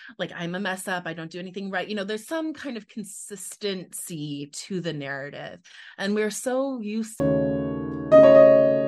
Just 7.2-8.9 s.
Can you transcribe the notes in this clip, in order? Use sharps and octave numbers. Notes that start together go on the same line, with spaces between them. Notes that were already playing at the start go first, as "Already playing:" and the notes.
Already playing: D#2 C#3 A3 D#4 F#4 C#5
C#3 A3 D#4 F#4 D#5
C#5
D#5